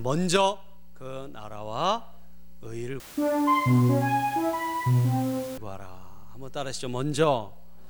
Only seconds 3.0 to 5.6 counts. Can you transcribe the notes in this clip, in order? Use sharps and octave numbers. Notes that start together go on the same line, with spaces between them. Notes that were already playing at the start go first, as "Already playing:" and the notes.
D4
C6
B2
C#4
G#5
E4
B5
B2
C4